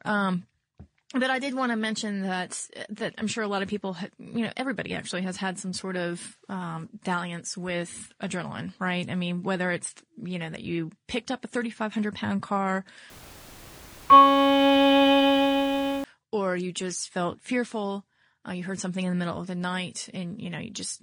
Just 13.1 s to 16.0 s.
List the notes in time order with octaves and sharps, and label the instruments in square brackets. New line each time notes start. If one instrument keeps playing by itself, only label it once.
[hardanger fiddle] C#4 [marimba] C#6